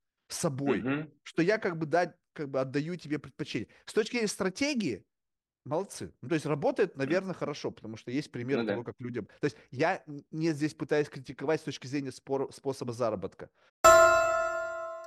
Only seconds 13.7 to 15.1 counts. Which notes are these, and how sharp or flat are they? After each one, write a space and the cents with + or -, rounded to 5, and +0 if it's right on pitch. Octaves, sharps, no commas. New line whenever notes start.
F4 +0 E5 +0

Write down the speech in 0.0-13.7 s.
собой, Мгм. что я как бы дать, как бы отдаю тебе предпочтение. С точки зрения стратегии, молодцы. Ну, то есть работает, наверное, хорошо, потому что есть примеры Ну того, да. как людям... То есть я не здесь пытаюсь критиковать с точки зрения спор- способа заработка.